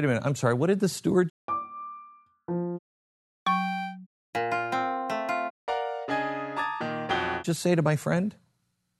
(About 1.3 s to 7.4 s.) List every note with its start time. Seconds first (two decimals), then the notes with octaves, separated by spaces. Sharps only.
1.48 D6
2.48 F3
3.46 F#3 G5 C#6
4.35 A#2
4.51 F4
4.72 C4
5.10 A3
5.29 F4
5.68 A#4 D5 F5 F#5 A#5
6.08 C#3 D4 G#4 D#5 G#5 G#6
6.57 A5 A#5 D6 D#6 G#6 A6
6.80 A#2 D#3
7.09 B1 F2 F#4 G5 G7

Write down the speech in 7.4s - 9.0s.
just say to my friend?